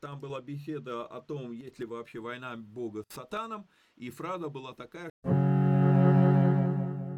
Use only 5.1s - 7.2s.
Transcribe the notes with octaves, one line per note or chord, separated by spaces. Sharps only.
C#3 F#3